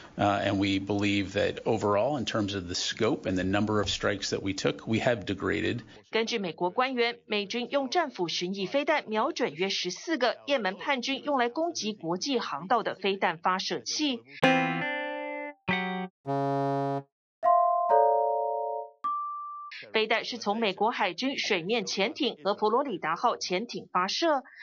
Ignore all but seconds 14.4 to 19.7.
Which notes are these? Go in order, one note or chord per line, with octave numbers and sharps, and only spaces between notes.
E3 B3 C4 F4
D4
F#3 G4 F#5
C#3
E5 F5 C6
A4 C#5 D5 F5 A#5
D6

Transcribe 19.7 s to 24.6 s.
飞弹是从美国海军水面潜艇和佛罗里达号潜艇发射，